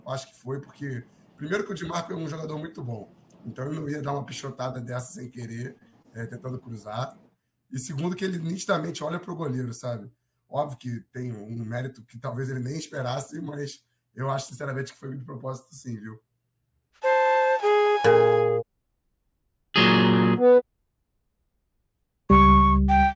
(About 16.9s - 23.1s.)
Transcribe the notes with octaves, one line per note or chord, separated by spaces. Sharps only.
C5 A5
G#4 G#5
A#2 G#4
A#2 F#3 G#4
B3
C#2 G3 C#6
G5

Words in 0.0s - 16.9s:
Acho que foi, porque primeiro que o Di Marco é um jogador muito bom. Então eu não ia dar uma pichotada dessa sem querer é, tentando cruzar. E segundo, que ele nitidamente olha para o goleiro, sabe? Óbvio que tem um mérito que talvez ele nem esperasse, mas eu acho sinceramente que foi de propósito, sim, viu?